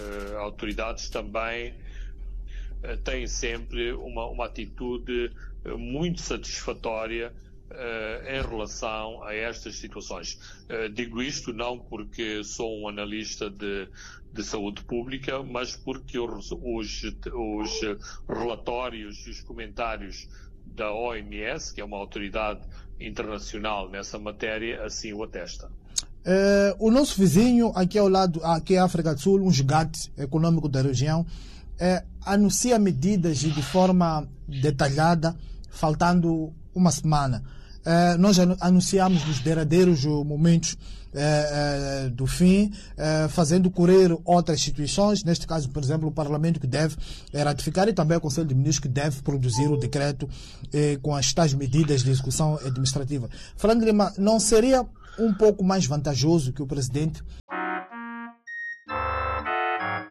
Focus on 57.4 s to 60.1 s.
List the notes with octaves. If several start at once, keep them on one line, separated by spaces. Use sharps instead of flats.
F#3 C#4 D#4 F4 F#4
A#3
A#6
D2 G2 C5 E6 A6
F4 A4 D#5 E5 F#5
G#2 F#3 C#5 F5 G5 G#6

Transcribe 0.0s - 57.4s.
autoridades também têm sempre uma, uma atitude muito satisfatória em relação a estas situações. Digo isto não porque sou um analista de, de saúde pública, mas porque os, os, os relatórios e os comentários da OMS, que é uma autoridade internacional nessa matéria, assim o atesta. É, o nosso vizinho, aqui ao lado, aqui é a África do Sul, um gigante econômico da região, é, anuncia medidas de forma detalhada, faltando uma semana. É, nós anunciamos nos derradeiros momentos é, é, do fim, fazendo correr outras instituições, neste caso, por exemplo, o Parlamento que deve ratificar e também o Conselho de Ministros que deve produzir o decreto com as tais medidas de execução administrativa. Frank Lima, não seria um pouco mais vantajoso que o presidente